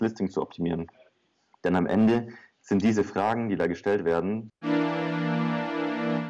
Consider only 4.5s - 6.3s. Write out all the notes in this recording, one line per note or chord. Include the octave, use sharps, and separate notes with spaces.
E3 A#3 D4